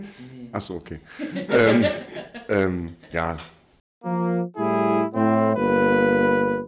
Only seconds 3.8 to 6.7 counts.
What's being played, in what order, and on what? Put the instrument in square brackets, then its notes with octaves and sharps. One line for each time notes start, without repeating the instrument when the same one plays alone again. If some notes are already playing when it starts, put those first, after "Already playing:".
[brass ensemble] F3 A#3
A2 G3 E4 G#4
A2 C4
G1 A#3 B4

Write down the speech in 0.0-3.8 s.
Nee. Achso, okay. ähm, ähm, ja,